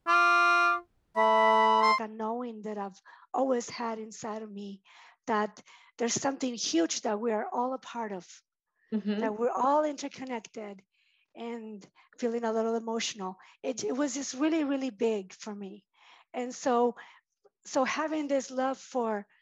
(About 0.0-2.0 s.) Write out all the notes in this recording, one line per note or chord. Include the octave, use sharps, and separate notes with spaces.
F4 D6
A3 E5 B5
C6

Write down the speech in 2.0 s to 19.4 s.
a knowing that I've always had inside of me that there's something huge that we are all a part of, mm-hmm. that we're all interconnected and feeling a little emotional. It, it was just really, really big for me. And so so having this love for